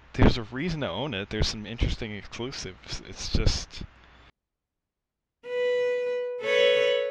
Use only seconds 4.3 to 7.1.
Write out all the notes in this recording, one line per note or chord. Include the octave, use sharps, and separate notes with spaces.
B4
A4 B4 C#5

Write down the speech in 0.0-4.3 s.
There's a reason to own it. There's some interesting exclusives. It's just,